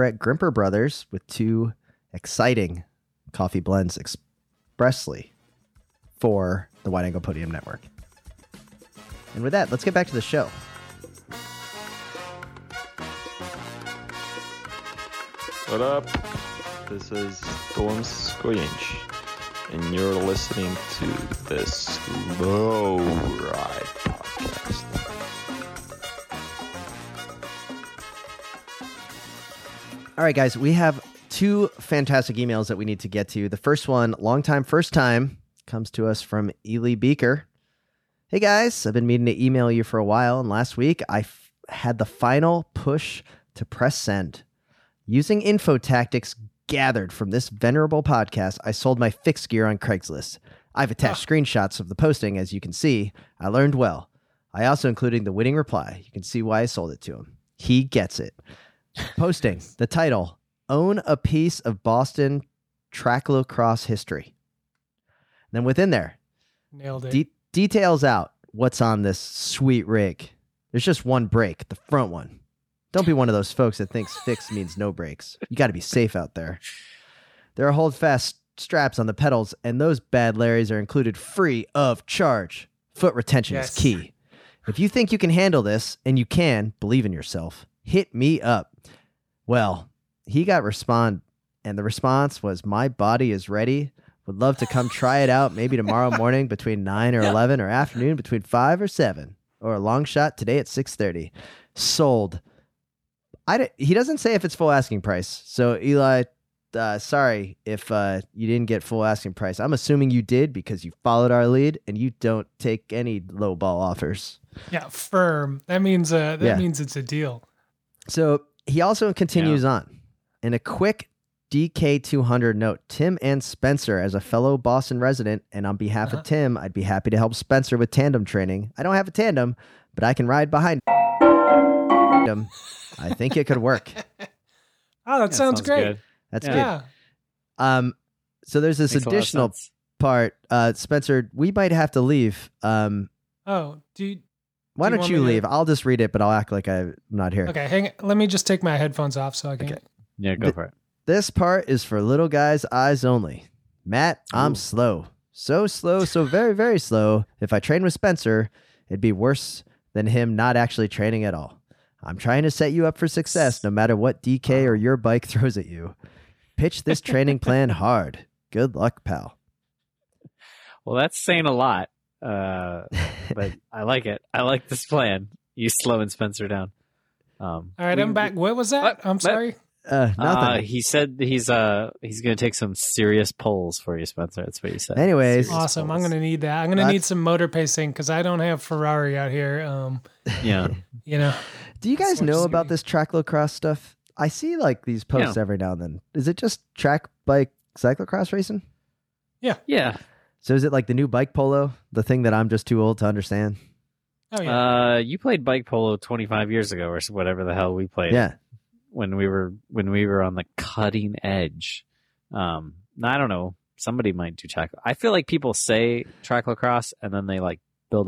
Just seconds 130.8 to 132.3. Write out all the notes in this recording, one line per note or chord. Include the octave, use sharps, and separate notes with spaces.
F5 G#5 A#5
D4 E4 B4 D5 G#5 C6
C#4 D5 F#5
F4 F5 G#5 C#6
C#4 F4 B4 G5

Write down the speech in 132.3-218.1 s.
him. I think it could work. Oh, that sounds, great. good. That's Yeah. Yeah. good. Um, so there's this Makes a lot of additional part. Uh, Spencer, we might have to leave. Um, Oh, do you, why Do you don't want you me to- leave? I'll just read it, but I'll act like I'm not here. okay. Hang. Let me just take my headphones off so I can. Okay. Yeah, go The- for it. This part is for little guys' eyes only. Matt, I'm Ooh. slow. So slow, so very, very slow. If I train with Spencer, it'd be worse than him not actually training at all. I'm trying to set you up for success no matter what DK or your bike throws at you. Pitch this training plan hard. Good luck, pal. Well, that's saying a lot, uh, but I like it. I like this plan. You slowing Spencer down. Um, All right, we- I'm back. What was that? What? I'm sorry. Uh, Uh, nothing. he said he's uh he's gonna take some serious polls for you, Spencer. That's what he said. Anyways. Serious Awesome. I'm gonna need that. I'm gonna That's- need some motor pacing because I don't have Ferrari out here. Um, yeah. you know. Do you guys know about this track tracklocross stuff? I see like these posts Yeah. every now and then. Is it just track bike cyclocross racing? Yeah, yeah. So is it like the new bike polo, the thing that I'm just too old to understand? Oh yeah. Uh, you played bike polo 25 years ago, or whatever the hell we played. Yeah. When we were when we were on the cutting edge. Um, I don't know. Somebody might do track. I feel like people say tracklocross and then they like build